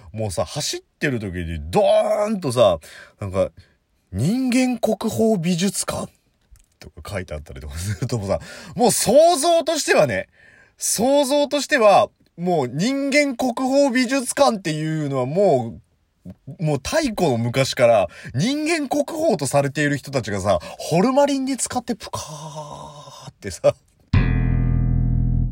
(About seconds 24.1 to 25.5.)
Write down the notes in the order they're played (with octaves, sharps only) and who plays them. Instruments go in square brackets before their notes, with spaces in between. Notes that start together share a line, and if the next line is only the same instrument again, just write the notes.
[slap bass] E1 F2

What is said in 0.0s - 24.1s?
もうさ、走ってる時にドーンとさ、なんか、人間国宝美術館とか書いてあったりとかするともさ、もう想像としてはね、想像としては、もう人間国宝美術館っていうのはもう、もう太古の昔から人間国宝とされている人たちがさ、ホルマリンに使ってプカーってさ、